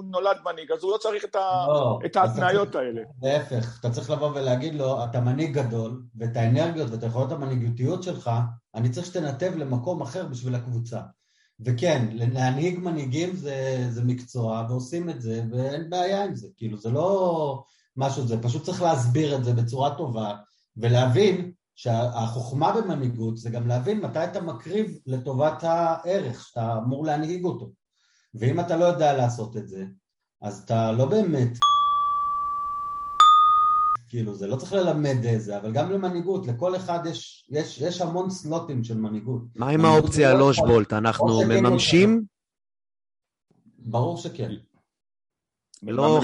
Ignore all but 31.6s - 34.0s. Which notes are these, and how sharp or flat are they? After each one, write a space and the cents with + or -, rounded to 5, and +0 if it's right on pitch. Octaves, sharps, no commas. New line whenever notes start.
D6 -25
D#6 -15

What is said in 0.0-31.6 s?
נולד מנהיג אז הוא לא צריך את ה- לא, את ההתניות האלה. להפך, אתה צריך לבוא ולהגיד לו, אתה מנהיג גדול, ואת האנרגיות ואת היכולות המנהיגותיות שלך, אני צריך שתנתב למקום אחר בשביל הקבוצה. וכן, להנהיג מנהיגים זה, זה מקצוע, ועושים את זה, ואין בעיה עם זה. כאילו, זה לא משהו, זה פשוט צריך להסביר את זה בצורה טובה, ולהבין שהחוכמה במנהיגות זה גם להבין מתי אתה מקריב לטובת הערך שאתה אמור להנהיג אותו. ואם אתה לא יודע לעשות את זה, אז אתה לא באמת,